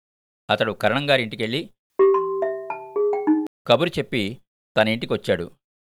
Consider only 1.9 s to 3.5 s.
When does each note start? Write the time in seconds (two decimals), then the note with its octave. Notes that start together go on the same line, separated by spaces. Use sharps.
1.99 G4
2.14 C6
2.42 E5
2.70 A5
2.96 G#4
3.13 G5
3.27 D#4